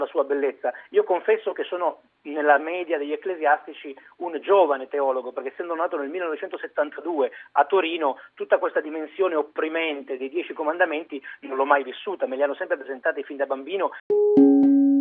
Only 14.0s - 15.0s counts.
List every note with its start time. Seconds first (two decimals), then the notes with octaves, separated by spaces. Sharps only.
14.10 G#4
14.37 C#4
14.63 C#4